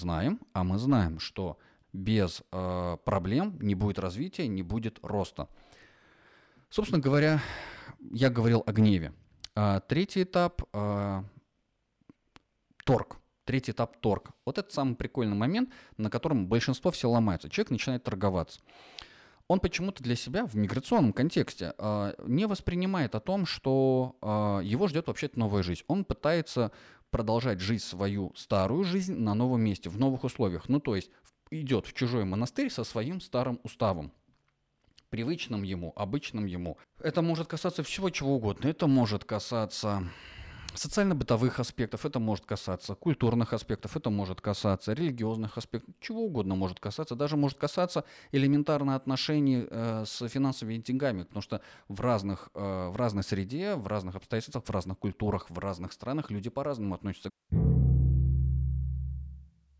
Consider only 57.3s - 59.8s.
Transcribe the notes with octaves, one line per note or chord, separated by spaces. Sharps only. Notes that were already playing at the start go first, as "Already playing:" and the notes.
C#2 A2 C3 E3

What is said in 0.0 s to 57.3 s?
знаем, а мы знаем, что без э, проблем не будет развития, не будет роста. Собственно говоря, я говорил о гневе. А, третий этап э,– торг– Третий этап– торг. Вот это самый прикольный момент, на котором большинство все ломается. Человек начинает торговаться. Он почему-то для себя в миграционном контексте э, не воспринимает о том, что э, его ждет вообще-то новая жизнь. Он пытается продолжать жить свою старую жизнь на новом месте, в новых условиях. Ну, то есть идет в чужой монастырь со своим старым уставом привычным ему, обычным ему. Это может касаться всего чего угодно. Это может касаться социально-бытовых аспектов, это может касаться культурных аспектов, это может касаться религиозных аспектов, чего угодно может касаться, даже может касаться элементарно отношений э, с финансовыми деньгами, потому что в, разных, э, в разной среде, в разных обстоятельствах, в разных культурах, в разных странах люди по-разному относятся